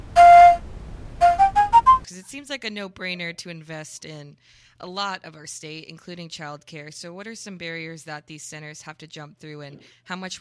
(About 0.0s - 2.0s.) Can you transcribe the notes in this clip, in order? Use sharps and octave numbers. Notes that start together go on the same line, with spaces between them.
F5
F5
G5
G#5
A#5
C6